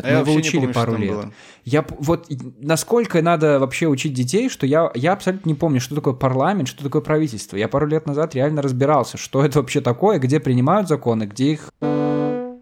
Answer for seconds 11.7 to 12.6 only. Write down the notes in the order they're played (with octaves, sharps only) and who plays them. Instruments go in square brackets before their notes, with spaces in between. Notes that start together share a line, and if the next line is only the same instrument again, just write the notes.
[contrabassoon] D3 [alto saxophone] B3